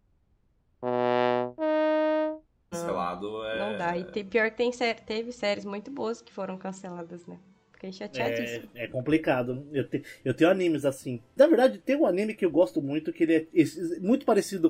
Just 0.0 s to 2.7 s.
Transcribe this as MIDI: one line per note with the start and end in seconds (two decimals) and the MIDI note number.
0.84 1.45 47
1.60 2.33 63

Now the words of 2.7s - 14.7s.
cancelado. É... Não dá. E te- pior que tem teve séries muito boas que foram canceladas, né? Fiquei chateadíssimo. É, é complicado. Eu, te- eu tenho animes assim. Na verdade, tem um anime que eu gosto muito, que ele é esse- muito parecido